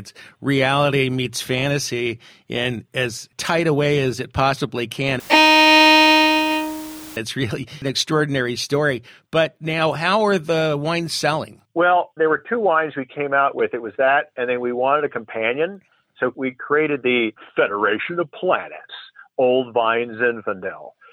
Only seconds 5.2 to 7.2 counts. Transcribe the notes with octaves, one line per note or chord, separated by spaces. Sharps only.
D#4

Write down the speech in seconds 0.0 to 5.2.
It's reality meets fantasy in as tight a way as it possibly can.